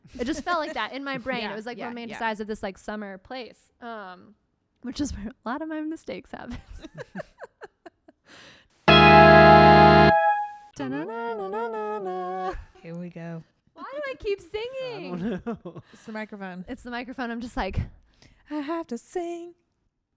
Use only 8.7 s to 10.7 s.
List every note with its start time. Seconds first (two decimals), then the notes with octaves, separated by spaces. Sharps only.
8.88 D#2 G#3 F4 E5 G#5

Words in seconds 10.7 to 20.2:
Here we go. Why do I keep I singing? don't know. It's the microphone. It's the microphone. I'm just like, I have to sing.